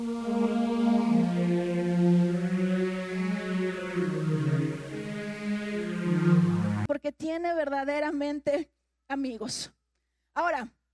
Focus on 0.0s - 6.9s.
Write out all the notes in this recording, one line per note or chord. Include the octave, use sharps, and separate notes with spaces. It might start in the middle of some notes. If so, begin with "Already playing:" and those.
Already playing: A#3
G#3
A#3
G#3
F3
F3
F3
F#3
G#3
F#3
F3
D#3
C#3
G#3
G#3
F3
D#3
G#2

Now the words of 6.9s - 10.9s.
porque tiene verdaderamente amigos. Ahora,